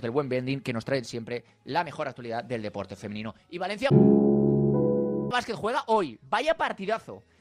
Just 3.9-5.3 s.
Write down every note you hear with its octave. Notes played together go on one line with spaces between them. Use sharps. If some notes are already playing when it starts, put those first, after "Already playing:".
Already playing: C#2 C#3 F#3
B4